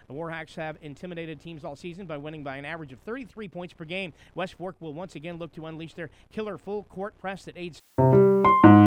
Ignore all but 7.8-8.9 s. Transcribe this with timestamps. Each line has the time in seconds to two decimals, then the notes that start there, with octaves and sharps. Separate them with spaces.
7.98 C3
8.13 G3
8.45 C6
8.64 G#2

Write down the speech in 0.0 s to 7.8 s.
The Warhawks have intimidated teams all season by winning by an average of 33 points per game. West Fork will once again look to unleash their killer full court press that aids